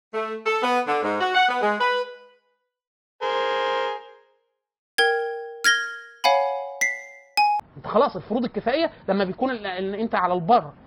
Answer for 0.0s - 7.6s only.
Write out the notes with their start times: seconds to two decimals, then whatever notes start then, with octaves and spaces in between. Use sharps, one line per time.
0.14 A3
0.46 A4
0.63 B3
0.87 D3
1.03 G#2
1.21 F#4
1.34 F#5
1.49 B3
1.61 G#3
1.80 B4
3.22 G#4 A#4 C5
4.98 A#4 G5 G#6
5.64 F6 G#6 A#6 G7
6.24 C#5 F5 F#5 G#5 B5
6.81 B6 C7
7.37 G#5